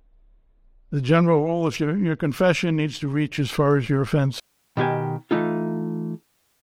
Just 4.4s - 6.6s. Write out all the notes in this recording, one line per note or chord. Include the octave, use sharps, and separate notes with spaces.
B2 D#3 G4 G#5
E3 A3 D#4 F4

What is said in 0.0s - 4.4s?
The general rule is your, your confession needs to reach as far as your offense